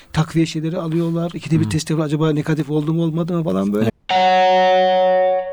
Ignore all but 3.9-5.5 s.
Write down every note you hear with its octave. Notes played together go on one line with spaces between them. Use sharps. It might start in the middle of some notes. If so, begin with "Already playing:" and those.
C#5 F#5